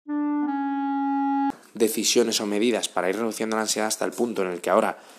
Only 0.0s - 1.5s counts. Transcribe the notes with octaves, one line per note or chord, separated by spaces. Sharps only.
D4
B3
C#4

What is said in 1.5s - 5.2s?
decisiones o medidas para ir reduciendo la ansiedad hasta el punto en el que ahora